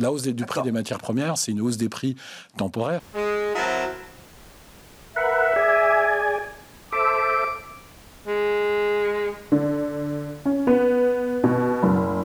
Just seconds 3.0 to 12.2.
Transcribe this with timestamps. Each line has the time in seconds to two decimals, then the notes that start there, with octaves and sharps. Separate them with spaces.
3.15 G#3
3.55 F#3 C4 E4 A#4 A5
5.16 A#4 B4 E5 F#5
5.56 G#4 D5 G#5
6.92 A4 C5 E5 D6
8.27 G#3
9.52 D3
10.46 C#4
10.67 B3
11.44 B2
11.83 F#1